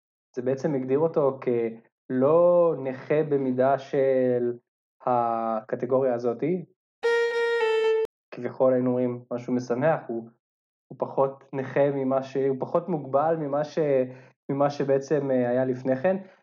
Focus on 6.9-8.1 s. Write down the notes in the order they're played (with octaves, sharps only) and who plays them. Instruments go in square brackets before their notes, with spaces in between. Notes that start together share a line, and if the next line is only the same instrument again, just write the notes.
[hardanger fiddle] A#4
A#4
A4